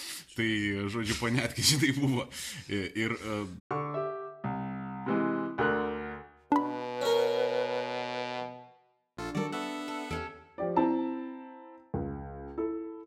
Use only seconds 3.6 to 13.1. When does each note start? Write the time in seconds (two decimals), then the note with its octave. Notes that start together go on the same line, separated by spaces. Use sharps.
3.71 D3 C#6
3.94 G4 E5
4.44 C2
5.06 C3 E3 G#3
5.58 D2 D3 A#4 F#6
6.52 B2 D4 B4 B5
7.01 C#4 A#4
9.17 A#1 D4 F4 A4
9.35 D#3 G3 F#4 A4 A#4 D5
9.52 B3 A4 E5 F#5
9.88 A4
10.11 E2 C#4 G4 A4 D7
10.58 F3 G4 D5
10.76 C4 E4 A5 A#5
11.94 C#2
12.58 E4 A4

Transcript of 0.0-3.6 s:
Tai, žodžiu, panetkai, žinai, buvo. Ir, ir